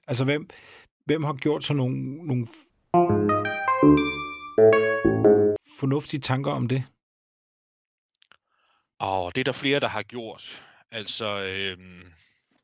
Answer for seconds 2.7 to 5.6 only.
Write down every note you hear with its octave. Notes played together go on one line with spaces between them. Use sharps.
F3
G#2
D#5
G5
C5
D2
D6
A2
C#5
A1
G#2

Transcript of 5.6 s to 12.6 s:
fornuftige tanker om det? Og det er der flere, der har gjort. Altså, øhm,